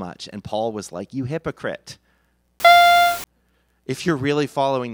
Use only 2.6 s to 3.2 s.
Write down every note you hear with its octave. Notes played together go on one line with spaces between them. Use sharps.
F5